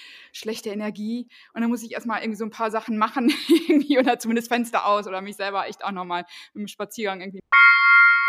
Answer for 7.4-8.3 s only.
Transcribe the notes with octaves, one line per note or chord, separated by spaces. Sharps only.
C#6 F6 A#6 C7 C#7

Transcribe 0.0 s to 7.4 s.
schlechte Energie. Und dann muss ich erstmal irgendwie so ein paar Sachen machen, irgendwie, oder zumindest Fenster aus oder mich selber echt auch nochmal mit dem Spaziergang irgendwie